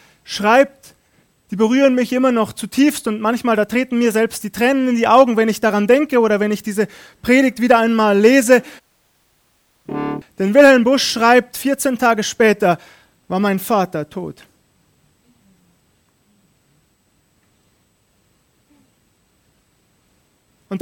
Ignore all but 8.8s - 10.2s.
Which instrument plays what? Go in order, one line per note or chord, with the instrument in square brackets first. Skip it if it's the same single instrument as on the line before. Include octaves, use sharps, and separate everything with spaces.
[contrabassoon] D1 [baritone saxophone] D3